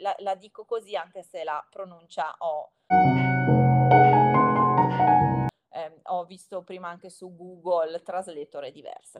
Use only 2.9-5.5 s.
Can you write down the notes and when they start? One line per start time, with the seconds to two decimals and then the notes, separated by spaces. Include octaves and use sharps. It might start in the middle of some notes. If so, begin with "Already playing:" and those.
Already playing: F#3 F#5
3.05 C3
3.48 F1
3.91 G#3 F#5
4.13 G#5
4.34 C3 C6
4.56 C6
4.78 F#3 A#5
4.99 F#5
5.07 G#5
5.21 C2